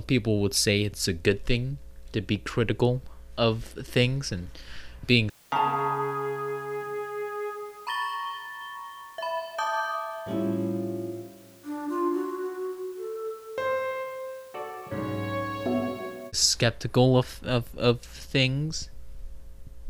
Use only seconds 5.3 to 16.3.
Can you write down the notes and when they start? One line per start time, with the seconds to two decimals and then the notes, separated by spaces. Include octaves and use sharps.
5.52 C#3 G#4 A5 A#5
7.87 A#5 B5 C#6 A6 A#6 G7
9.18 E5 B5
9.58 E5 A5 D6 D#6 G6
10.26 A2 F3 G3 C#4 E4
11.65 D4
11.89 F4
12.13 F#4
12.97 A4
13.58 C5
14.54 F#4 A4 D5
14.91 B1 G#2 C#4 C#5
15.66 B3 F#4 E5